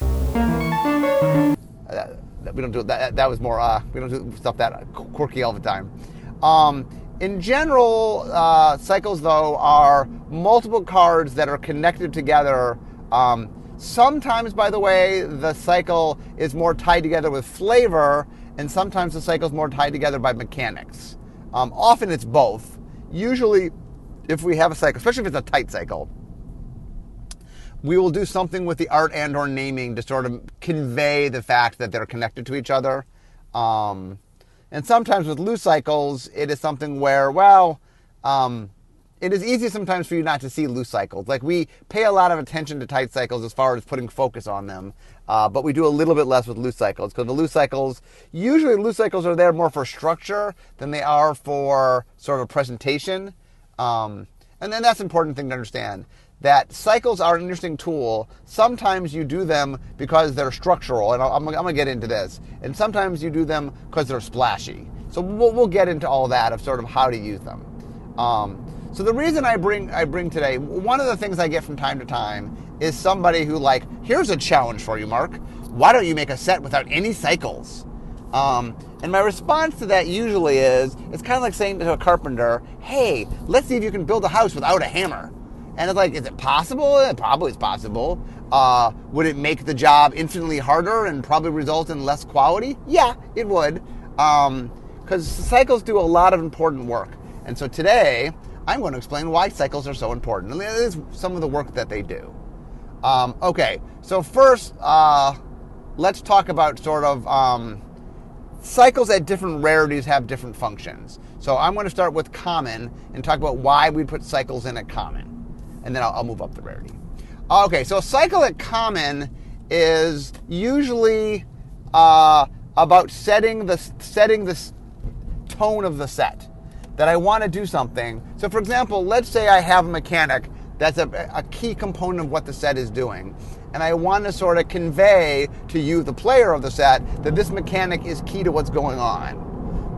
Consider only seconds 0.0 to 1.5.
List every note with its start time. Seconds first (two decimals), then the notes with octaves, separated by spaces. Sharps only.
0.01 C2
0.21 B1
0.35 A#3
0.48 E3
0.60 C#6
0.72 A5
0.85 D4
1.03 C#5
1.22 D#3
1.35 D4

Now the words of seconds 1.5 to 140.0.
Uh, we don't do that. That was more. Uh, we don't do stuff that quirky all the time. Um, in general, uh, cycles though are multiple cards that are connected together. Um, sometimes, by the way, the cycle is more tied together with flavor, and sometimes the cycle is more tied together by mechanics. Um, often it's both. Usually, if we have a cycle, especially if it's a tight cycle, we will do something with the art and or naming to sort of convey the fact that they're connected to each other. Um, and sometimes with loose cycles, it is something where, well, um, it is easy sometimes for you not to see loose cycles. Like we pay a lot of attention to tight cycles as far as putting focus on them, uh, but we do a little bit less with loose cycles because the loose cycles, usually loose cycles are there more for structure than they are for sort of a presentation. Um, and then that's an important thing to understand that cycles are an interesting tool. Sometimes you do them because they're structural, and I'm, I'm going to get into this. And sometimes you do them because they're splashy. So we'll, we'll, get into all that of sort of how to use them. Um, so the reason I bring I bring today, one of the things I get from time to time is somebody who like, here's a challenge for you, Mark. Why don't you make a set without any cycles? Um, and my response to that usually is, it's kind of like saying to a carpenter, hey, let's see if you can build a house without a hammer. And it's like, is it possible? It probably is possible. Uh, would it make the job infinitely harder and probably result in less quality? Yeah, it would. Because um, cycles do a lot of important work. And so today, I'm going to explain why cycles are so important. And this is some of the work that they do. Um, okay, so first, uh, let's talk about sort of um, cycles at different rarities have different functions. So I'm going to start with common and talk about why we put cycles in at common and then I'll, I'll move up the rarity. Okay, so a cycle at common is usually uh, about setting the setting the tone of the set. That I want to do something. So, for example, let's say I have a mechanic that's a, a key component of what the set is doing, and I want to sort of convey to you, the player of the set, that this mechanic is key to what's going on.